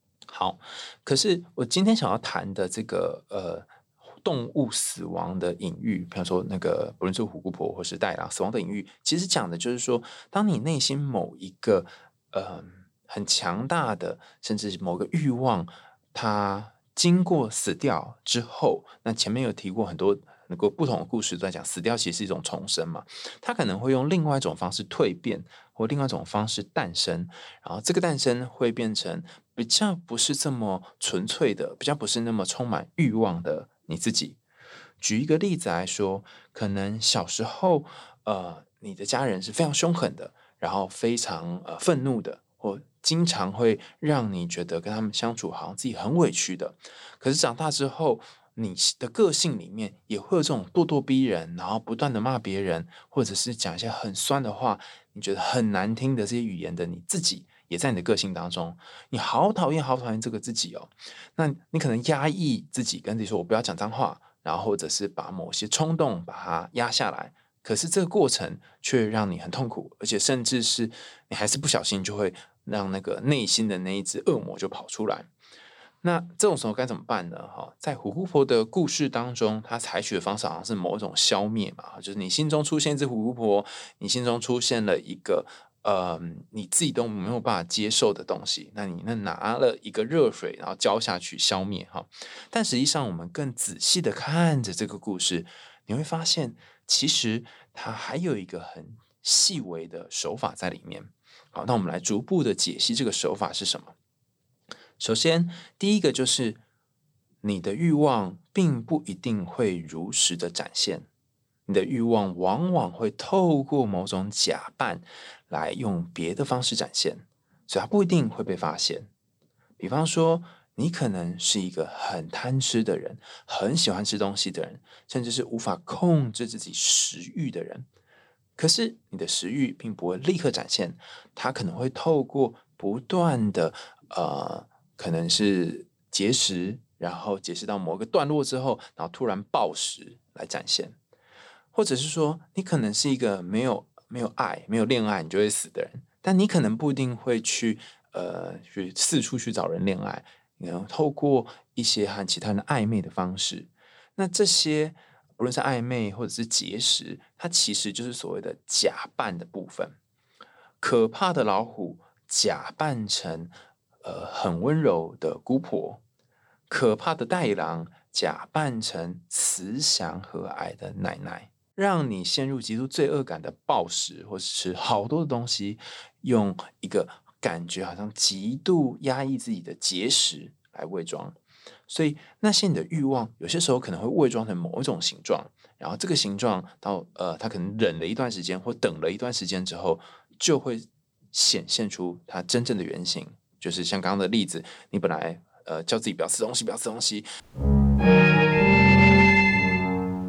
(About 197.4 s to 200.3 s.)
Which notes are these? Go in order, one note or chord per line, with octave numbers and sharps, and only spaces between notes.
C#2
D#3 F#3 A#4 G#5
F1 G3 A5 C7
F#2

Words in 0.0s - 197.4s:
好，可是我今天想要谈的这个呃。动物死亡的隐喻，比方说那个不论是虎姑婆或是袋狼死亡的隐喻，其实讲的就是说，当你内心某一个呃很强大的，甚至是某个欲望，它经过死掉之后，那前面有提过很多。能够不同的故事都在讲死掉，其实是一种重生嘛。它可能会用另外一种方式蜕变，或另外一种方式诞生。然后这个诞生会变成比较不是这么纯粹的，比较不是那么充满欲望的你自己。举一个例子来说，可能小时候，呃，你的家人是非常凶狠的，然后非常呃愤怒的，或经常会让你觉得跟他们相处好像自己很委屈的。可是长大之后，你的个性里面也会有这种咄咄逼人，然后不断的骂别人，或者是讲一些很酸的话，你觉得很难听的这些语言的你自己，也在你的个性当中。你好讨厌，好讨厌这个自己哦。那你可能压抑自己，跟自己说我不要讲脏话，然后或者是把某些冲动把它压下来。可是这个过程却让你很痛苦，而且甚至是你还是不小心就会让那个内心的那一只恶魔就跑出来。那这种时候该怎么办呢？哈，在虎姑婆的故事当中，她采取的方式好像是某种消灭嘛，就是你心中出现一只虎姑婆，你心中出现了一个呃你自己都没有办法接受的东西，那你那拿了一个热水，然后浇下去消灭哈。但实际上，我们更仔细的看着这个故事，你会发现，其实它还有一个很细微的手法在里面。好，那我们来逐步的解析这个手法是什么。首先，第一个就是你的欲望并不一定会如实的展现，你的欲望往往会透过某种假扮来用别的方式展现，所以它不一定会被发现。比方说，你可能是一个很贪吃的人，很喜欢吃东西的人，甚至是无法控制自己食欲的人，可是你的食欲并不会立刻展现，它可能会透过不断的呃。可能是节食，然后节食到某个段落之后，然后突然暴食来展现，或者是说，你可能是一个没有没有爱、没有恋爱你就会死的人，但你可能不一定会去呃去四处去找人恋爱，然后透过一些和其他人暧昧的方式，那这些不论是暧昧或者是节食，它其实就是所谓的假扮的部分。可怕的老虎假扮成。呃，很温柔的姑婆，可怕的袋狼假扮成慈祥和蔼的奶奶，让你陷入极度罪恶感的暴食，或是吃好多的东西，用一个感觉好像极度压抑自己的节食来伪装。所以那些你的欲望，有些时候可能会伪装成某一种形状，然后这个形状到呃，他可能忍了一段时间，或等了一段时间之后，就会显现出它真正的原型。就是像刚刚的例子，你本来呃叫自己不要吃东西，不要吃东西，